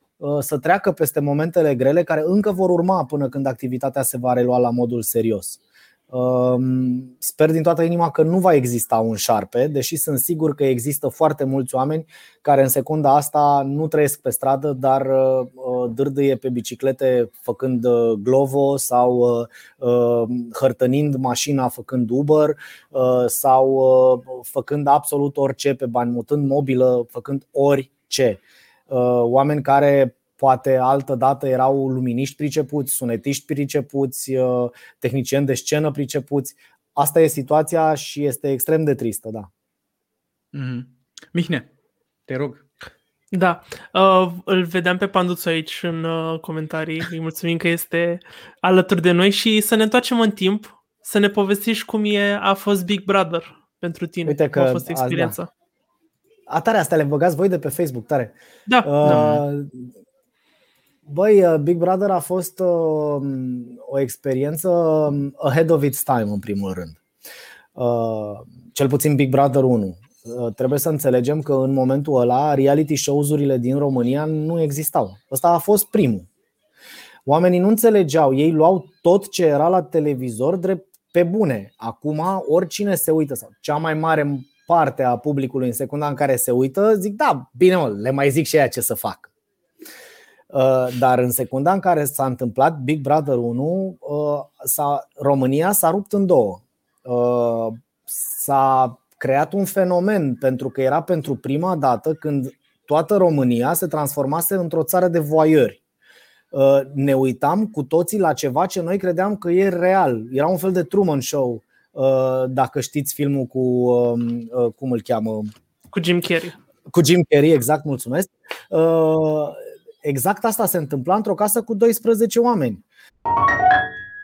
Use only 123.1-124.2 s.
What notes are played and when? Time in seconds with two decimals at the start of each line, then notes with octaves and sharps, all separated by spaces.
123.25 A#5
123.37 C#6
123.48 A#6
123.59 F#5
123.71 G#6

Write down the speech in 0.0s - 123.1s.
să treacă peste momentele grele care încă vor urma până când activitatea se va relua la modul serios. Sper din toată inima că nu va exista un șarpe, deși sunt sigur că există foarte mulți oameni care în secunda asta nu trăiesc pe stradă, dar uh, dârdâie pe biciclete făcând uh, glovo sau uh, hărtănind mașina făcând Uber sau făcând absolut orice pe bani, mutând mobilă, făcând orice. Oameni care poate altă dată erau luminiști pricepuți, sunetiști pricepuți, uh, tehnicieni de scenă pricepuți. Asta e situația și este extrem de tristă, da. Mm-hmm. Mihne, te rog. Da, uh, îl vedeam pe Panduțu aici în uh, comentarii. Îi mulțumim că este alături de noi și să ne întoarcem în timp, să ne povestești cum e, a fost Big Brother pentru tine, Uite că, cum a fost experiența. A, da. A tare, astea le băgați voi de pe Facebook, tare. Da. Uh, da. Băi, uh, Big Brother a fost uh, o experiență um, ahead of its time, în primul rând. Uh, cel puțin Big Brother 1. Trebuie să înțelegem că în momentul ăla reality shows-urile din România nu existau. Ăsta a fost primul. Oamenii nu înțelegeau, ei luau tot ce era la televizor drept pe bune. Acum, oricine se uită, sau cea mai mare parte a publicului în secunda în care se uită, zic, da, bine mă, le mai zic și aia ce să fac. Uh, dar în secunda în care s-a întâmplat Big Brother 1, uh, s-a, România s-a rupt în două. Uh, s-a creat un fenomen pentru că era pentru prima dată când toată România se transformase într-o țară de voieri. Ne uitam cu toții la ceva ce noi credeam că e real. Era un fel de Truman Show, dacă știți filmul cu, um, cum îl cheamă? Cu Jim Carrey. Cu Jim Carrey, exact, mulțumesc exact asta se întâmpla într-o casă cu 12 oameni.